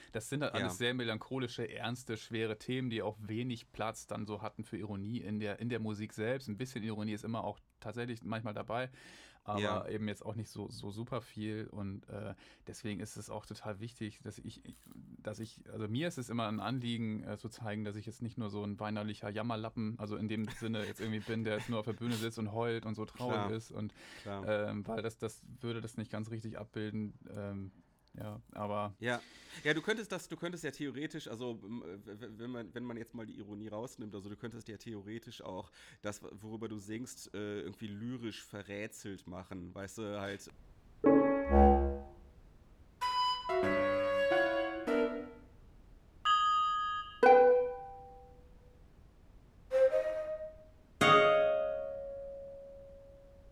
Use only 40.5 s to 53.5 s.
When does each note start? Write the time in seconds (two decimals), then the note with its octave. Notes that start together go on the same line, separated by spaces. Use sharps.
41.04 C#4 A4
41.48 C#2
43.01 B5
43.49 F#4 E5 F5
43.63 G2 C#5 B6
44.31 E4 F4 F#5
44.87 B3 D4 A#4 E5
46.25 D#6 G#6 F#7 G7
47.23 B4 G5
49.72 C5
49.91 D#5
51.01 C#5 D#5 F5 F#5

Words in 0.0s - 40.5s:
Das sind halt ja. alles sehr melancholische, ernste, schwere Themen, die auch wenig Platz dann so hatten für Ironie in der, in der Musik selbst. Ein bisschen Ironie ist immer auch tatsächlich manchmal dabei, aber ja. eben jetzt auch nicht so, so super viel. Und äh, deswegen ist es auch total wichtig, dass ich, dass ich, also mir ist es immer ein Anliegen äh, zu zeigen, dass ich jetzt nicht nur so ein weinerlicher Jammerlappen, also in dem Sinne jetzt irgendwie bin, der jetzt nur auf der Bühne sitzt und heult und so traurig Klar. ist. Und ähm, weil das, das würde das nicht ganz richtig abbilden. Ähm, ja, aber. Ja. Ja, du könntest das, du könntest ja theoretisch, also wenn man, wenn man jetzt mal die Ironie rausnimmt, also du könntest ja theoretisch auch das, worüber du singst, äh, irgendwie lyrisch verrätselt machen, weißt du, halt.